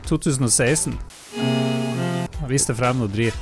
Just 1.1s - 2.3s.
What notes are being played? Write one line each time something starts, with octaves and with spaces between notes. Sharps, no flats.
C3 A#3 G#4
C3 F3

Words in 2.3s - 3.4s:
Han viste frem noe drit.